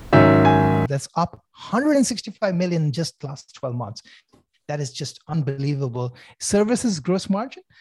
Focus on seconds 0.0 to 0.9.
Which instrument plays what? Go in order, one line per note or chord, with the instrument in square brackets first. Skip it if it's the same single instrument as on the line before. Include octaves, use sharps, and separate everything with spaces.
[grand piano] G#2 D#3 F#3 C#4 E5
G#5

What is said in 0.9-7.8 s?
That's up 165 million in just last 12 months. That is just unbelievable. Services gross margin